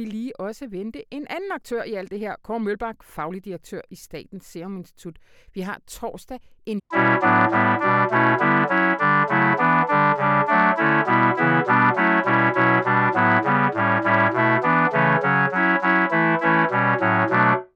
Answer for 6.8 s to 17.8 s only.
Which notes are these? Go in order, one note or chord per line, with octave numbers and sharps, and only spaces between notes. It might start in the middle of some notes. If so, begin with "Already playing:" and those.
B2 G3 C#4 E4
A2 F#3 B3 D4
A2 G3 B3 E4
B2 G3 D4
B2 A3 C#4 E4
D3 G3 B3 E4
F#3 C#4 E4
D3 G3 D4
C#3 F#3 A3 E4
E3 B3 D4
D3 G3 D4
C#3 G3 D4
F#3 A3 D4
D3 A3 C#4 E4
B2 G3 B3 E4
C#3 E3 B3 E4
B2 G3 B3 D4
F#3 A3 C#4 E4
B2 G3 C#4 E4
B2 F#3 C#4 E4
B2 G3 D4
A2 F#3 B3 E4
C#3 G3 B3
A2 G3 C#4
A2 G3 C#4 E4
B2 A3 E4
E3 B3 D4
C#3 E3 A3 C#4
C#3 F#3 C#4
F#3 C#4 E4
F#3 C#4 E4
E3 A3 E4
E3 A3 C#4 E4
B2 G3 C#4
A2 F#3 C#4
B2 F#3 A3 D4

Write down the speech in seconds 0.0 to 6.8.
lige også vente en anden aktør i alt det her. Kåre Mølbak, faglig direktør i Statens Serum Institut. Vi har torsdag en